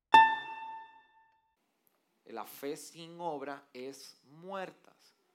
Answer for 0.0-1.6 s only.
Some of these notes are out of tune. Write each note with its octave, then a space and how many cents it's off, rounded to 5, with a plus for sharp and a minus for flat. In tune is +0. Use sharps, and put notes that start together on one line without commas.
A5 +20